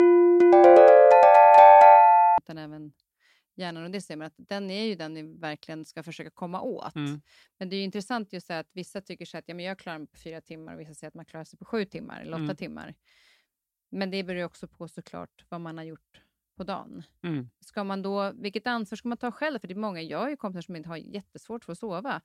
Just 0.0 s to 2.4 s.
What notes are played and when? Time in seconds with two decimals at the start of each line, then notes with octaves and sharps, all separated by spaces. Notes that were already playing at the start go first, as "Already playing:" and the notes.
Already playing: F4
0.40 F4
0.53 D5 G5
0.64 C5 F5
0.76 A4 D5
0.88 C5 F5
1.11 F5 A5
1.23 D5 G5
1.34 F5 A5
1.54 A5
1.58 D5 G5
1.81 F5 A5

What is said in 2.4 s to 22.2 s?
utan även hjärnan och det systemet. Att den är ju den vi verkligen ska försöka komma åt. Mm. Men det är intressant just att vissa tycker så att ja, men jag klarar mig på fyra timmar och vissa säger att man klarar sig på sju timmar eller åtta mm. timmar. Men det beror också på såklart vad man har gjort på dagen. Mm. Ska man då, vilket ansvar ska man ta själv? För det är många, jag har ju kompisar som inte har jättesvårt för att sova.